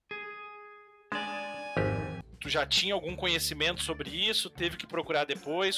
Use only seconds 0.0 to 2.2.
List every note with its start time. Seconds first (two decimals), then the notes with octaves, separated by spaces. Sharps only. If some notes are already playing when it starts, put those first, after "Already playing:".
0.11 G#4
1.12 G#3 D4 D5 G#5
1.77 G#1 F2 G4